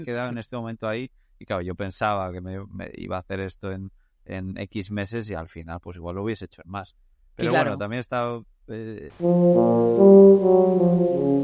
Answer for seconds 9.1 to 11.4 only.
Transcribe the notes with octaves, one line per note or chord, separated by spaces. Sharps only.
F3
A#2
G3
F#3
F3
C#3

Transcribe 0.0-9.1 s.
quedado en este momento ahí. Y claro, yo pensaba que me, iba a hacer esto en, en X meses y al final pues igual lo hubiese hecho en más. Pero claro. bueno, también está, eh,